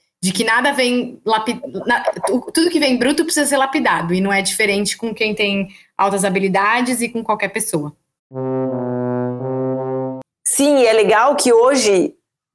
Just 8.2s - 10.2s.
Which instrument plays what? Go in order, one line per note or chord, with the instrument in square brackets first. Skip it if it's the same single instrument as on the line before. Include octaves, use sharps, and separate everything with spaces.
[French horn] C3
B2
C3
C3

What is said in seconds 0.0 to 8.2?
de que nada vem lapidado, tudo que vem bruto precisa ser lapidado e não é diferente com quem tem altas habilidades e com qualquer pessoa.